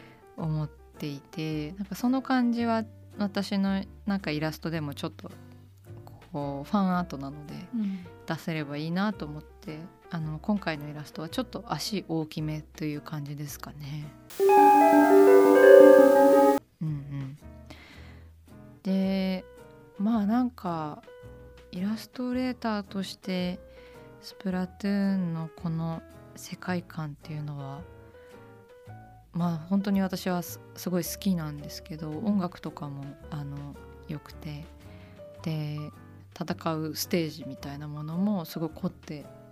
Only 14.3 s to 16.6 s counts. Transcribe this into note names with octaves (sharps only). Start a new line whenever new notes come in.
G4
G#5
D4 G5
D4
E5
D4
F5
G4
G4 B4
D4
C5
G4 C#5
D4
C#4
C#4
G#4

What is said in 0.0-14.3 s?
思っていてなんかその感じは私のなんかイラストでもちょっとここうファンアートなので出せればいいなと思ってあの今回のイラストはちょっと足大きめという感じですかね。